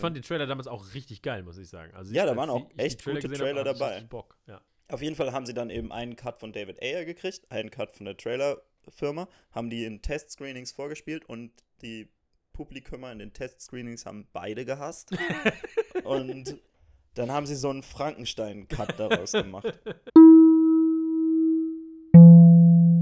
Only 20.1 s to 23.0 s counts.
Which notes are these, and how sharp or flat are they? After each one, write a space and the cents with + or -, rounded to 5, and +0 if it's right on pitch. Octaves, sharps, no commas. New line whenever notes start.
E4 -40
E3 +45